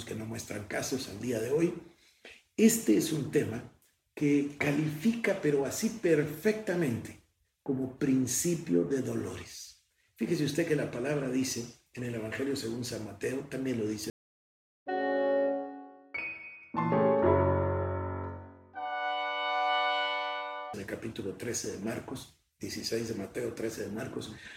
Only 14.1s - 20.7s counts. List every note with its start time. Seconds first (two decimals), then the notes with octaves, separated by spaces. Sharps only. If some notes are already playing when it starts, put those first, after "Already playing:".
14.88 D2 C#4 F#4 G#4 C#5
16.14 C#7 D#7
16.74 A#2 E3 A5 C6
16.92 A3 C#4 G4 G#4
17.22 F#1 F#3 C#4 E4
18.75 D4 B4 F#5